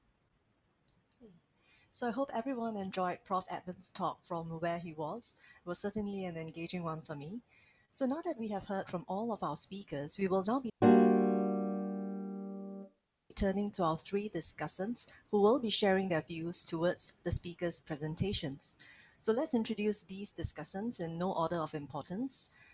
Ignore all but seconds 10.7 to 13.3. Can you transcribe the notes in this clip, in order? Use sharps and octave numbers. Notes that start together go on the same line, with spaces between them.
G3 A#3 D4 F4 F#4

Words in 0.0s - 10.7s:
So I hope everyone enjoyed Prof. Edmans' talk from where he was. It was certainly an engaging one for me. So now that we have heard from all of our speakers, we will now be